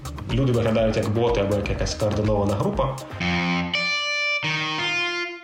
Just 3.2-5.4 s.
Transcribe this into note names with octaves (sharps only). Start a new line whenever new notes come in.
F2
D5
D#3
F4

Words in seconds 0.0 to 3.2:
люди виглядають як боти або як якась координована група.